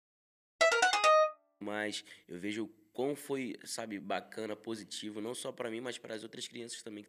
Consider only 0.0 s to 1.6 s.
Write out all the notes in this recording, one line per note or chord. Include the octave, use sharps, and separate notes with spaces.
E5
A#4
F#5
G#4
D#5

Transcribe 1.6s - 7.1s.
mais. Eu vejo quão foi, sabe, bacana, positivo, não só para mim, mas para as outras crianças também que